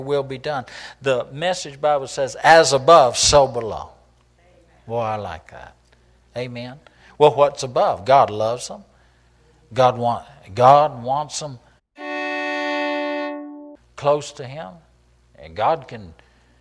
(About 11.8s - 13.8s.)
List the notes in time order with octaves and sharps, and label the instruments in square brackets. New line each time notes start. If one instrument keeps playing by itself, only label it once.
[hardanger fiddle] D4 F#4